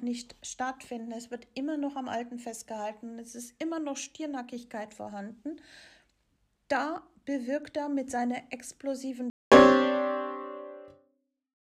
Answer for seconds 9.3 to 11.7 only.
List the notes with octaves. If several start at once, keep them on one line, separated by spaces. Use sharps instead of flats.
C4 D4 G4 C#5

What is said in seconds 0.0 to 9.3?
nicht stattfinden, es wird immer noch am Alten festgehalten, es ist immer noch Stirnackigkeit vorhanden, da bewirkt er mit seiner explosiven